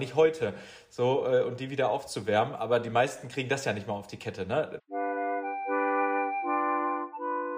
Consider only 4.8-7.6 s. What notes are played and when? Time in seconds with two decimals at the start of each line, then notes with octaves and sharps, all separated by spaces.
4.90 D4 G4 B4 F5
5.14 F5
5.40 G5
5.65 D4 G4 B4
6.42 D4 F4 B4
7.10 A5
7.17 D4 F4 B4 B5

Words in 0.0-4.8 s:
nicht heute. So, äh, und die wieder aufzuwärmen. Aber die meisten kriegen das ja nicht mal auf die Kette, ne?